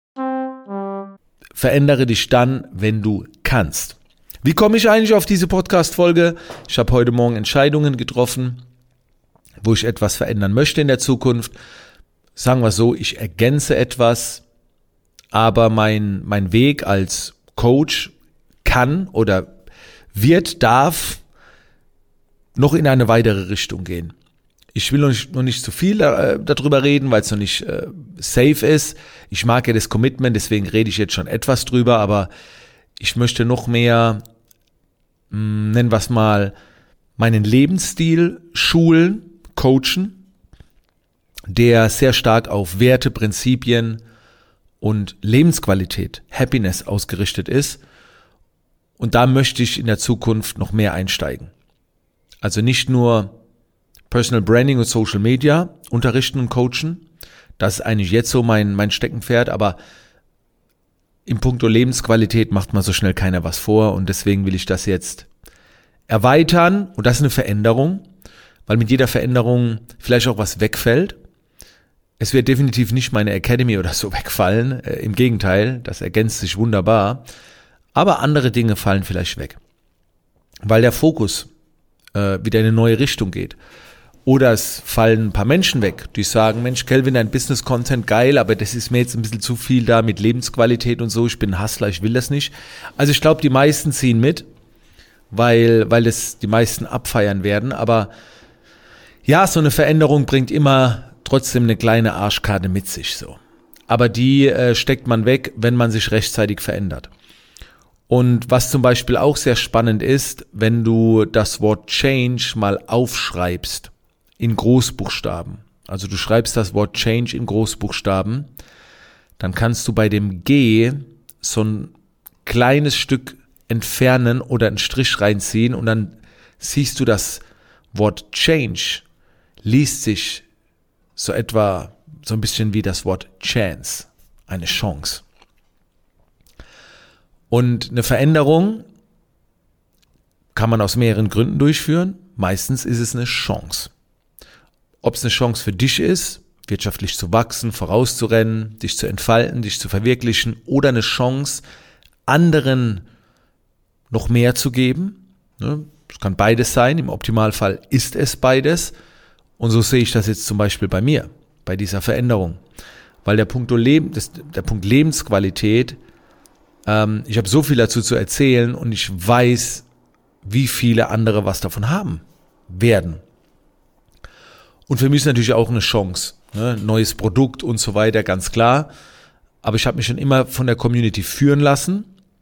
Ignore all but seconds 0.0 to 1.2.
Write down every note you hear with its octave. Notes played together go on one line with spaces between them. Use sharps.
C4
G3